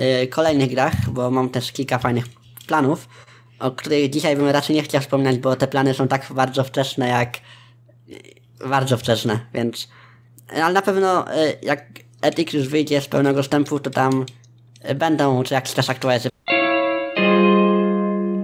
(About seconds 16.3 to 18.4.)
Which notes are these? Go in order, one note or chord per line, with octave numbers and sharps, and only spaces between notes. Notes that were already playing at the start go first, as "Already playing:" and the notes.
E4 C#5 F5
G3 F4 G#4 C5 D#5